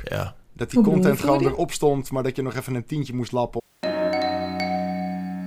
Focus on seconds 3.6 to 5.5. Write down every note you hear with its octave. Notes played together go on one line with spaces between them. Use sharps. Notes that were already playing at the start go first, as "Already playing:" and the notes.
F#2 F#3 D#4 D#5
F#5
D#5
F#5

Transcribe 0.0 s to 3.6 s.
Ja. Dat die content gewoon erop stond, maar dat je nog even een tientje moest lappen